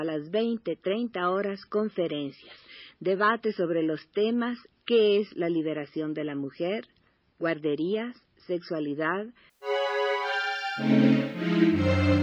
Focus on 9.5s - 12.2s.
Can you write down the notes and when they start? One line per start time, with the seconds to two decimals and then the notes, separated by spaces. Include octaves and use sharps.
9.60 G#4 C#5 F#5 B5
10.18 G5 F6 G6 A6
10.76 C#3 A3 C4 C#4 D#4
11.32 F3 G#3 D#4 E4
11.70 F#2 D#3 D4 C5 E6 C7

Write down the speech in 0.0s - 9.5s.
las 20, 30 horas, conferencias. Debate sobre los temas ¿Qué es la liberación de la mujer? Guarderías, sexualidad,